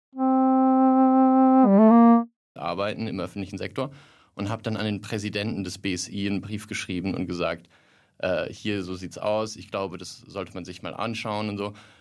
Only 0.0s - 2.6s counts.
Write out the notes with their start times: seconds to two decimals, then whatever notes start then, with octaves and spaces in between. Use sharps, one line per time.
0.15 C4
1.67 G3
1.79 A3
1.90 A#3